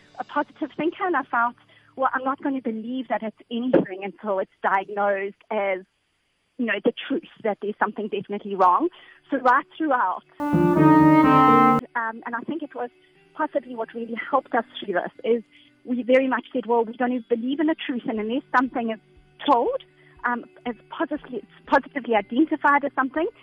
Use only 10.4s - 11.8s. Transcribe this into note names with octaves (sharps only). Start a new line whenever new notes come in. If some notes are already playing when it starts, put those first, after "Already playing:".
Already playing: D4
F3
D3 D#4
D3
D3 C4
A#3